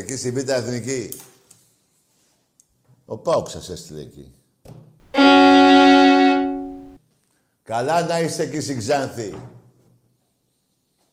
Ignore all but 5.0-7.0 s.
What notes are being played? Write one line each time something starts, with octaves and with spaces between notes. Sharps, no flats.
C#4 F#4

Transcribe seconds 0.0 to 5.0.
Εκεί στην Β' Εθνική. Ο Πάουξ σας έστειλε εκεί.